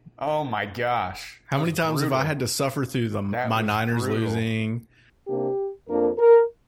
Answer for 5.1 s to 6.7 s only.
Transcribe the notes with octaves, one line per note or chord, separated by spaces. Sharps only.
C3 A#3 D4 G4
F2 F3 A#3 D4 A#4
A#4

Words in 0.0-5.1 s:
Oh my gosh. How many times have. I had to suffer through the That my Niners brutal. losing?